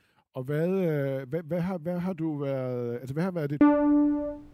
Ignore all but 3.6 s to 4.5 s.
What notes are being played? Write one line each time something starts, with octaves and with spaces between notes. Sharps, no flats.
D4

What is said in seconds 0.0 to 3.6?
Og hvad, øh, hvad, hvad, har, hvad har du været, altså hvad har været det,